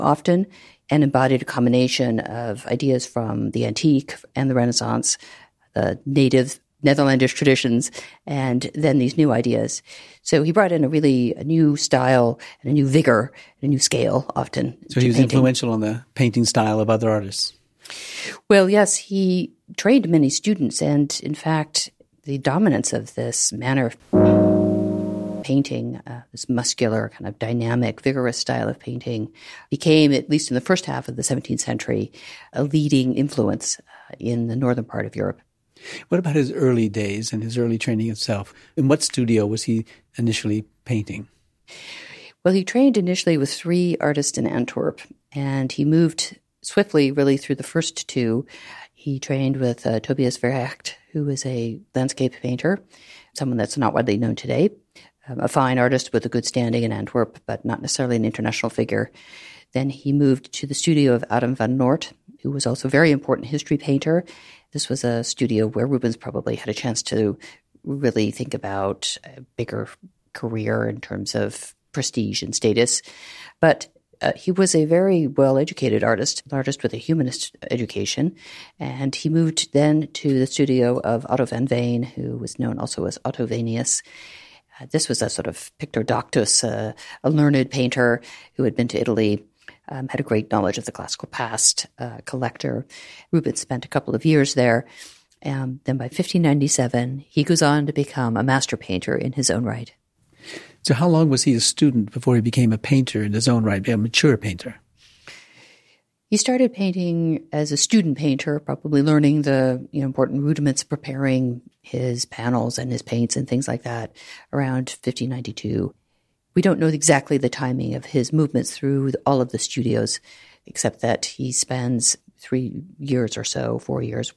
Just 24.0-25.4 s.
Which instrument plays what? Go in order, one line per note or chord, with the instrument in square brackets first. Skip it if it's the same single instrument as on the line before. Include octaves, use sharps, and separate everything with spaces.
[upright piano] G#2 F#3 B3 D#4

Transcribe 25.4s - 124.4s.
painting, uh, this muscular, kind of dynamic, vigorous style of painting, became, at least in the first half of the 17th century, a leading influence uh, in the northern part of Europe. What about his early days and his early training itself? In what studio was he initially painting? Well, he trained initially with three artists in Antwerp, and he moved swiftly, really, through the first two. He trained with uh, Tobias Verhaecht, who was a landscape painter, someone that's not widely known today, um, a fine artist with a good standing in Antwerp, but not necessarily an international figure. Then he moved to the studio of Adam van Noort, who was also a very important history painter. This was a studio where Rubens probably had a chance to really think about a bigger career in terms of prestige and status. But uh, he was a very well educated artist, an artist with a humanist education. And he moved then to the studio of Otto van Veen, who was known also as Otto Vaenius. Uh, this was a sort of pictor doctus, uh, a learned painter who had been to Italy um, had a great knowledge of the classical past, uh, collector. Rubens spent a couple of years there. Um, then by 1597, he goes on to become a master painter in his own right. So, how long was he a student before he became a painter in his own right, a mature painter? He started painting as a student painter, probably learning the you know, important rudiments of preparing his panels and his paints and things like that around 1592. We don't know exactly the timing of his movements through all of the studios, except that he spends three years or so, four years